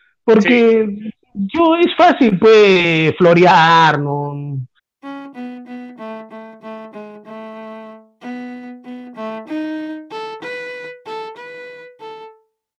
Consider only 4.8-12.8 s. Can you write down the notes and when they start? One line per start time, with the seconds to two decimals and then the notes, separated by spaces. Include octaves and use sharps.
5.03 C#4
5.35 B3
5.67 B3
5.98 A3
6.31 A3
6.62 A3
6.93 G#3
7.25 A3
8.21 B3
8.84 B3
9.15 A3
9.47 D#4
10.11 A4
10.42 B4
11.05 A4
11.37 B4
12.00 A4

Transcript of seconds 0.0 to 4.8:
porque yo es fácil, pues, florear, ¿no?